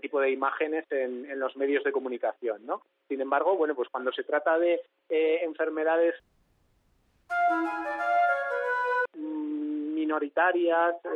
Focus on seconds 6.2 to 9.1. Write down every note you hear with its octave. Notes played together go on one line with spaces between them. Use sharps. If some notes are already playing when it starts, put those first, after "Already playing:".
F5
E4
G#5
D5
F5
C#5
B4
B4